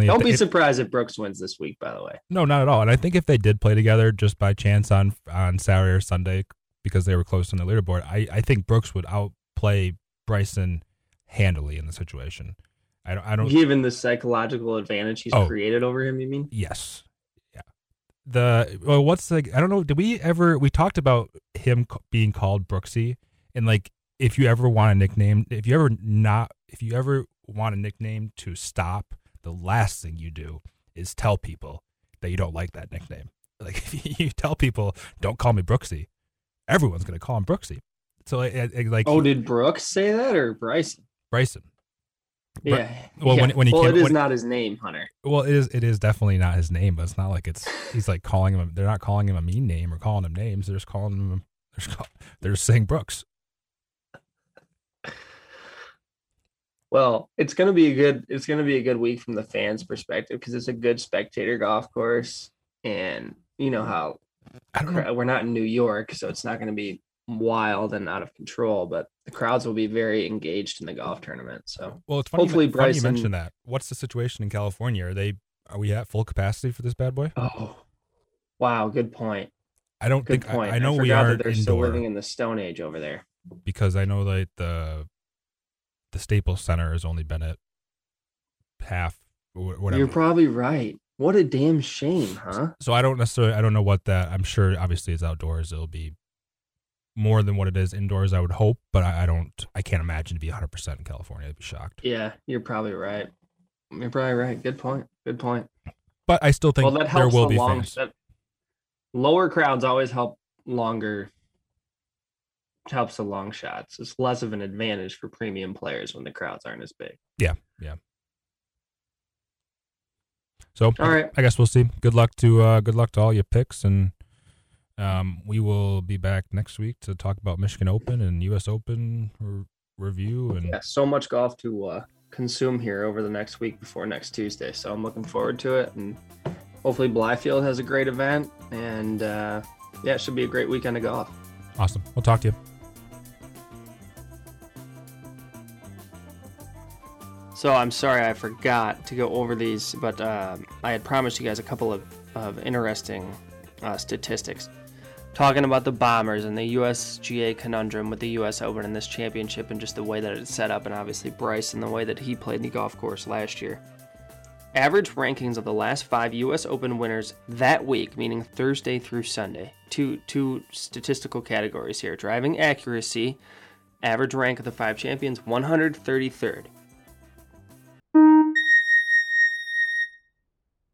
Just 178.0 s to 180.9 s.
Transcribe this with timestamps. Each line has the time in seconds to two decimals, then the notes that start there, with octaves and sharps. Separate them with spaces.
178.14 D#4
178.55 A#6